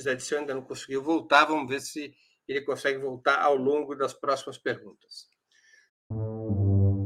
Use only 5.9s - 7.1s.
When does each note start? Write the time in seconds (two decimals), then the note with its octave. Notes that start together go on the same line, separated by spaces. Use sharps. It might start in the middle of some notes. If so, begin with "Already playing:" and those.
6.10 A2
6.49 G2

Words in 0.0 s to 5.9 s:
Zé ainda não conseguiu voltar, vamos ver se ele consegue voltar ao longo das próximas perguntas.